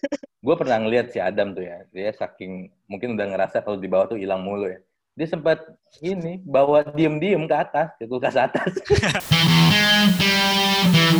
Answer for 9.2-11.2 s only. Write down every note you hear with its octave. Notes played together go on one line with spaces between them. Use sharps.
E3
E2
G#3
G3
E3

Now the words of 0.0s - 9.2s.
Gue pernah ngeliat si Adam tuh ya. Dia saking mungkin udah ngerasa kalau di bawah tuh hilang mulu ya. Dia sempat ini bawa diem-diem ke atas, ke kulkas atas.